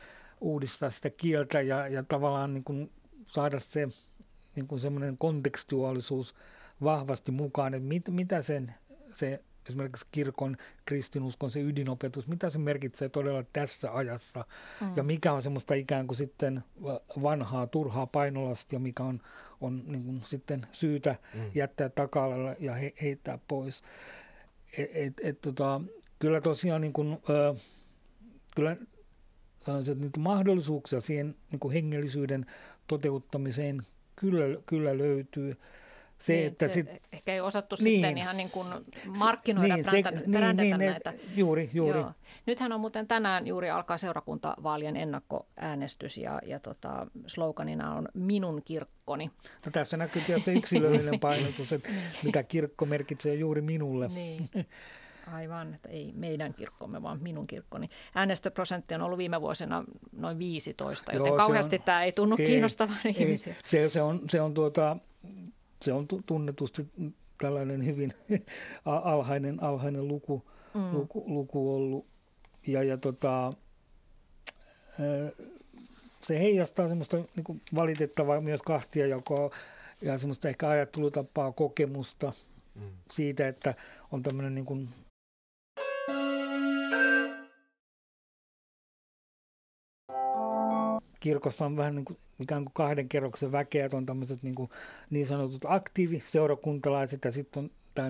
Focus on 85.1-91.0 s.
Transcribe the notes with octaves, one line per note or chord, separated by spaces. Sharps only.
C5 C#5
C#4 E5 F6
A#3 C5 G6
C3 C4
A3
C4 C#4
E3 C#6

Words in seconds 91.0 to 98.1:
kirkossa on vähän niin kuin, ikään kuin kahden kerroksen väkeä, että on tämmöiset niin, kuin, niin sanotut aktiiviseurakuntalaiset ja sitten on tämä